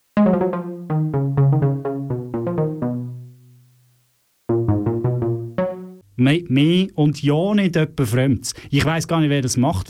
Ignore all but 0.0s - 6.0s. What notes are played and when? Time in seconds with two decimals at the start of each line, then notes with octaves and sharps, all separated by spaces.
0.17 G#3
0.26 F#3
0.33 F3
0.41 F#3
0.53 F3
0.90 D#3
1.14 C#3
1.37 C#3
1.52 D#3
1.62 C#3
1.85 C#3
2.10 B2
2.34 A#2
2.47 F3
2.58 D#3
2.82 B2
4.49 A#2
4.68 G#2
4.86 A#2
5.04 B2
5.22 A#2
5.58 F#3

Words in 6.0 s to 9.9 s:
Mehr, mehr und ja nicht jemand Fremdes. Ich weiß gar nicht, wer das macht.